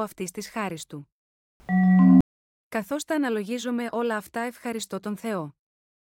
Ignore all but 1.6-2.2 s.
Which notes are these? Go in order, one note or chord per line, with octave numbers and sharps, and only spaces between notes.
F#3
F#3
C4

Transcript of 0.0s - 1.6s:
αυτής της χάρης του.